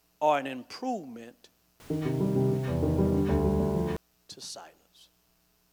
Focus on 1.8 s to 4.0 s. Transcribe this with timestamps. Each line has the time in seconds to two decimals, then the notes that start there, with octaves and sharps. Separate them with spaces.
1.90 D#3
2.05 C3
2.20 G3
2.35 C3
2.51 C3
2.67 E2
2.82 D#3
2.98 G3
3.13 D3
3.29 D2
3.44 G3
3.60 D2
3.74 F3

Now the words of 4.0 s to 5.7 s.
to silence.